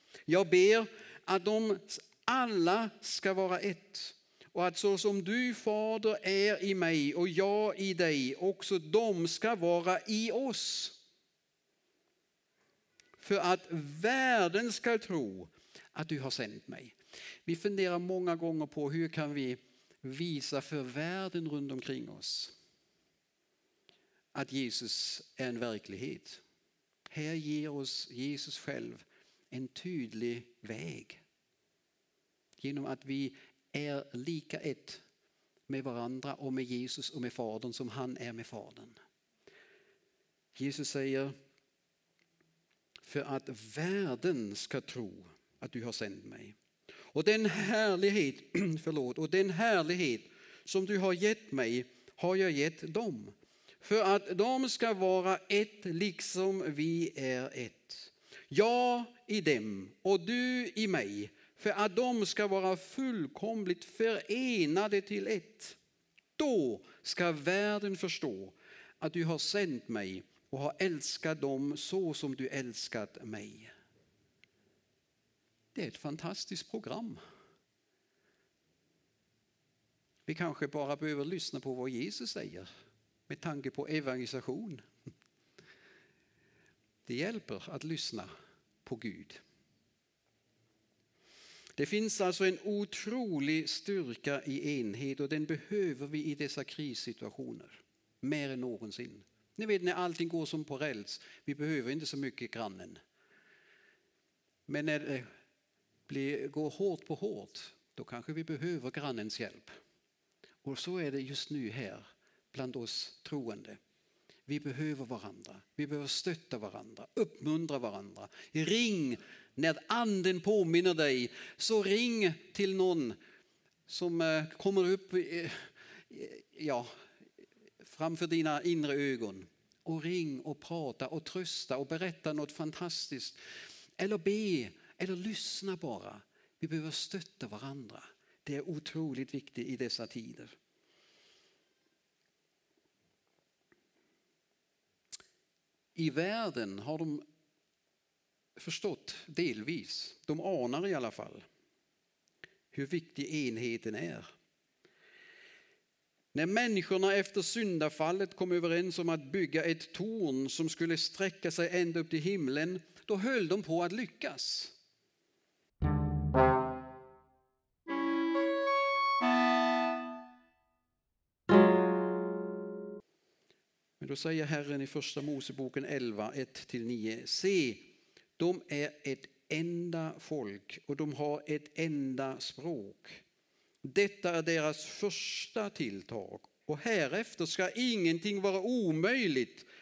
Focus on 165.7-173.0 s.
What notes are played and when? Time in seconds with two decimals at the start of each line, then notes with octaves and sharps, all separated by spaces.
165.82 D#2 D3 G#3
166.34 C3
167.88 G3 C#4 E4
168.33 C#5
168.66 C#6
169.22 B3 E4 A5
171.49 F#3 G#3 F4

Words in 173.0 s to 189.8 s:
Men då säger Herren i första Moseboken 11, 1-9, se, de är ett enda folk och de har ett enda språk. Detta är deras första tilltag och härefter ska ingenting vara omöjligt